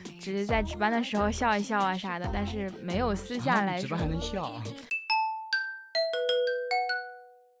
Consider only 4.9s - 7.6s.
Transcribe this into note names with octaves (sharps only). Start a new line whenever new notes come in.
E7
A5
G6
E5
B4
B4
G6
F#5
F#6